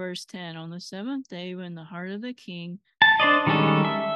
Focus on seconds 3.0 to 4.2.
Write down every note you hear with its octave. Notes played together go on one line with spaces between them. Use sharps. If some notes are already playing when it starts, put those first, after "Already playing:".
A5
D4 C5 D5 D#5
D#3 G3 G#3 C#4 A4
E5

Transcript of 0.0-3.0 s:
verse 10. On the seventh day, when the heart of the king